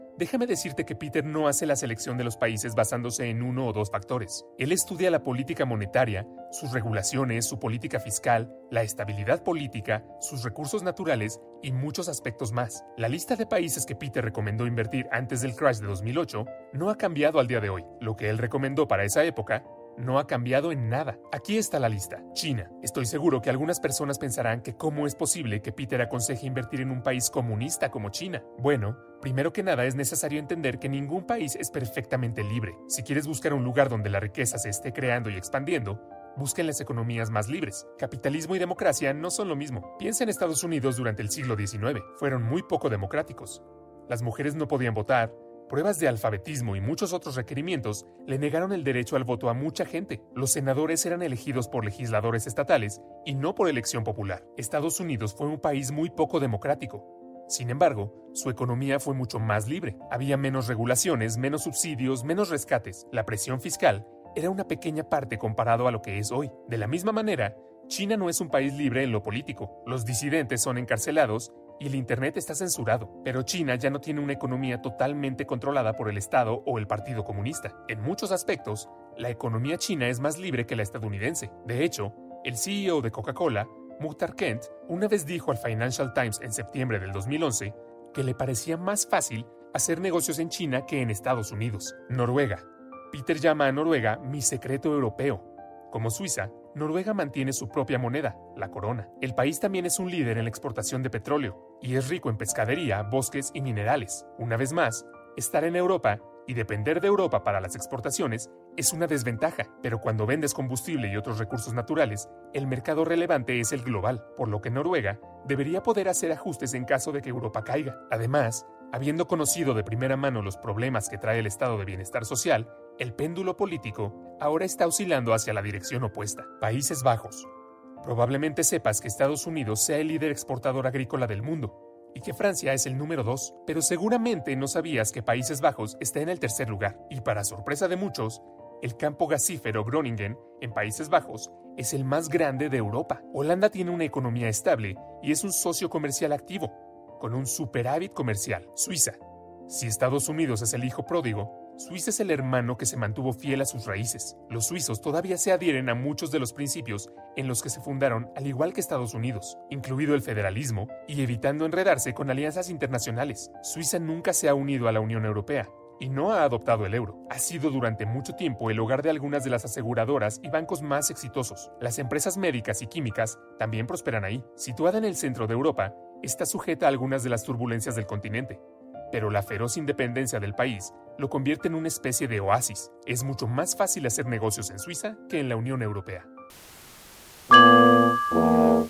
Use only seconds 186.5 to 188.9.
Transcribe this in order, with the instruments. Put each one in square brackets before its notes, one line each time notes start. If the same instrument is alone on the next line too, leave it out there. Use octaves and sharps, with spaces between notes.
[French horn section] A#2 B3 [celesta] D6 G#6 F#7
[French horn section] E2 A#3